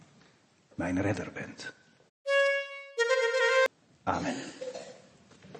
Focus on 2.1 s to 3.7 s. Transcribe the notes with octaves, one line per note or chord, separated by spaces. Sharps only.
C#5
A#4
C5
A#4
C5
A#4
C5